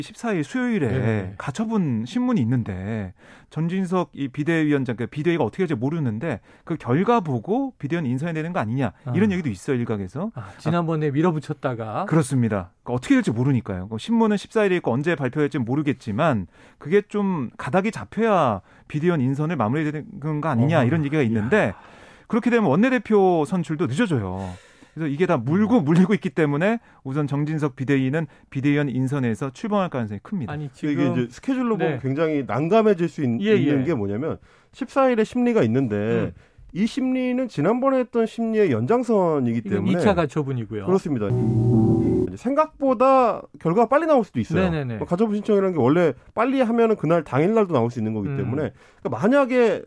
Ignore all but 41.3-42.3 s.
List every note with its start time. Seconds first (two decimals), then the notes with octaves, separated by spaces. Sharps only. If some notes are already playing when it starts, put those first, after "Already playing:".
Already playing: B1
41.41 A2 F#3
41.56 B1
41.72 A2 F#3
41.88 E2
42.04 C#3 F#3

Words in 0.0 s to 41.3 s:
14일 수요일에 네. 가처분 신문이 있는데 전진석 이 비대위원장 그 비대위가 어떻게 할지 모르는데 그 결과 보고 비대위원 인사해야 되는 거 아니냐 이런 아. 얘기도 있어요 일각에서 아, 지난번에 아, 밀어붙였다가 그렇습니다. 그러니까 어떻게 될지 모르니까요. 그 신문은 14일에 있고 언제 발표할지 모르겠지만 그게 좀 가닥이 잡혀야 비대위원 인선을 마무리해야 되는 거 아니냐 어. 이런 얘기가 있는데 야. 그렇게 되면 원내대표 선출도 늦어져요. 그래서 이게 다 물고 음. 물리고 있기 때문에 우선 정진석 비대위는 비대위원 인선에서 출범할 가능성이 큽니다. 아니 지금 이게 이제 스케줄로 보면 네. 굉장히 난감해질 수 있, 예, 는 예. 게 뭐냐면 14일에 심리가 있는데 음. 이 심리는 지난번에 했던 심리의 연장선이기 때문에 2차 가처분이고요. 그렇습니다.